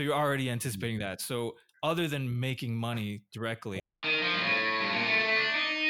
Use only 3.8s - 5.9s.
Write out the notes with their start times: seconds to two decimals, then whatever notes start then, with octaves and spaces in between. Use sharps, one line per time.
4.04 D#3
4.23 F3
4.34 G2
4.42 A2
4.80 G2
4.92 A#2
5.05 A3
5.18 A3
5.36 D4
5.55 D#4